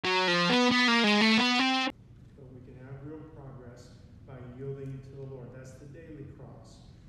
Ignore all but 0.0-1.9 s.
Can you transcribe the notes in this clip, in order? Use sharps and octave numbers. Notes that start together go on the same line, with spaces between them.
F#3
F3
B3
B3
A#3
G#3
A3
B3
C4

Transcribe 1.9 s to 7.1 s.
But we can have real progress by yielding to the Lord. That's the daily cross.